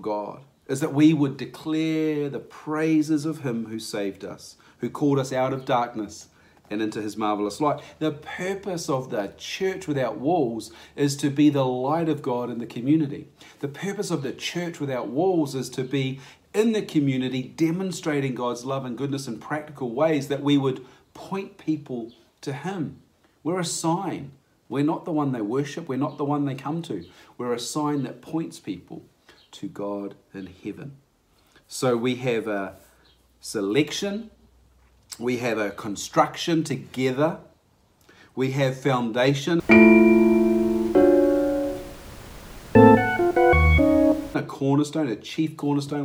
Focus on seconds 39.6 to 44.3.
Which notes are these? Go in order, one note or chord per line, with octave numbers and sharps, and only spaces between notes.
A3 E4 F4 D7
D4 F4 F#4 C#5
A2 A#3 C4 A4 A5
F#5
F4
F4 B4 F#5
D#2 C#6
C#4 D#4